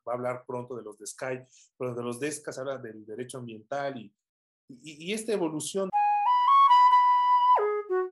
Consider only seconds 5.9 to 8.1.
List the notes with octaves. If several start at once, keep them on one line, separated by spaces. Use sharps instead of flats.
G#5
B5
C#6
B5
B5
G#4
F#4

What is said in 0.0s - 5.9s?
a hablar pronto de los DESCAI, pero de los DESCA se habla del derecho ambiental y y, esta evolución